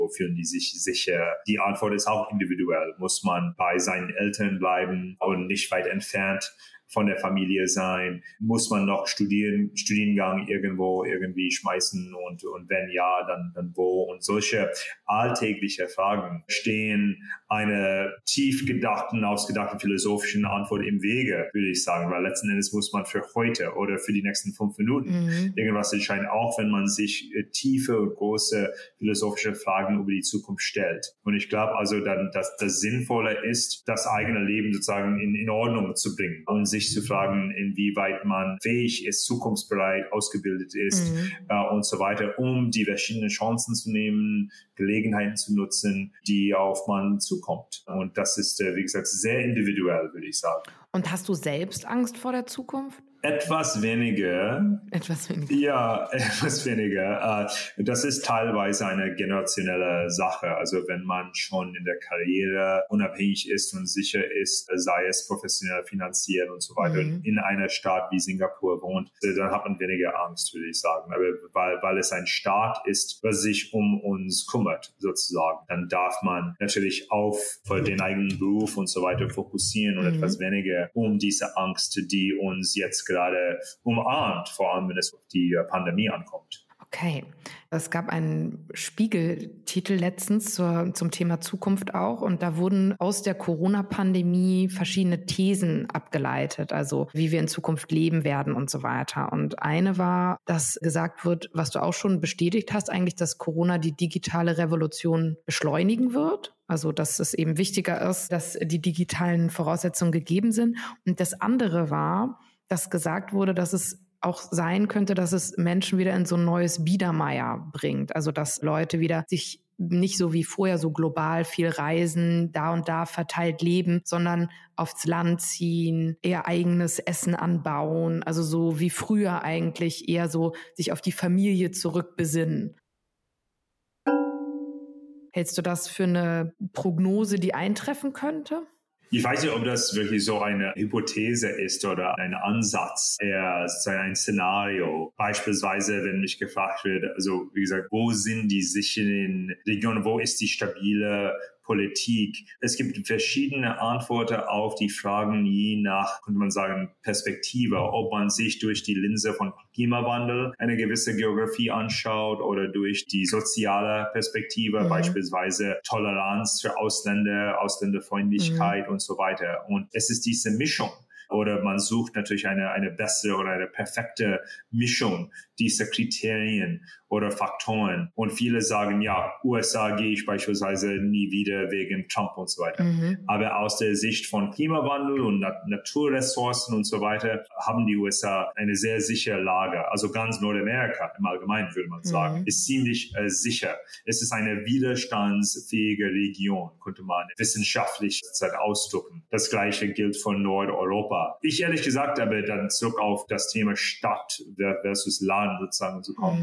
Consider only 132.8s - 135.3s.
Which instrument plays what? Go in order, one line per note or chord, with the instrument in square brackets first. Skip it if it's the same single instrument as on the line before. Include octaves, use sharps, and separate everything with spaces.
[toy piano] C#4 D4 B4 C#5 B5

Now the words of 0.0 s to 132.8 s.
Wo fühlen die sich sicher? Die Antwort ist auch individuell. Muss man bei seinen Eltern bleiben und nicht weit entfernt? Von der Familie sein? Muss man noch studieren, Studiengang irgendwo irgendwie schmeißen und, und wenn ja, dann, dann wo? Und solche alltägliche Fragen stehen eine tief gedachten, ausgedachten philosophischen Antwort im Wege, würde ich sagen, weil letzten Endes muss man für heute oder für die nächsten fünf Minuten mhm. irgendwas entscheiden, auch wenn man sich äh, tiefe und große philosophische Fragen über die Zukunft stellt. Und ich glaube also dann, dass das Sinnvolle ist, das eigene Leben sozusagen in, in Ordnung zu bringen und sich sich zu fragen, inwieweit man fähig ist, zukunftsbereit, ausgebildet ist mhm. äh, und so weiter, um die verschiedenen Chancen zu nehmen, Gelegenheiten zu nutzen, die auf man zukommt. Und das ist, äh, wie gesagt, sehr individuell, würde ich sagen. Und hast du selbst Angst vor der Zukunft? Etwas weniger. Etwas weniger. Ja, etwas weniger. Äh, das ist teilweise eine generationelle Sache. Also wenn man schon in der Karriere unabhängig ist und sicher ist, sei es professionell finanziert und so weiter, mhm. in einer Stadt wie Singapur wohnt, äh, dann hat man weniger Angst, würde ich sagen. Aber weil, weil es ein Staat ist, was sich um uns kümmert, sozusagen, dann darf man natürlich auf den eigenen Beruf und so weiter fokussieren und mhm. etwas weniger um diese Angst, die uns jetzt gerade umarmt, vor allem wenn es auf die äh, Pandemie ankommt. Okay. Es gab einen Spiegeltitel letztens zur, zum Thema Zukunft auch und da wurden aus der Corona-Pandemie verschiedene Thesen abgeleitet, also wie wir in Zukunft leben werden und so weiter. Und eine war, dass gesagt wird, was du auch schon bestätigt hast, eigentlich, dass Corona die digitale Revolution beschleunigen wird. Also, dass es eben wichtiger ist, dass die digitalen Voraussetzungen gegeben sind. Und das andere war, dass gesagt wurde, dass es auch sein könnte, dass es Menschen wieder in so ein neues Biedermeier bringt. Also dass Leute wieder sich nicht so wie vorher so global viel reisen, da und da verteilt leben, sondern aufs Land ziehen, eher eigenes Essen anbauen, also so wie früher eigentlich eher so sich auf die Familie zurückbesinnen.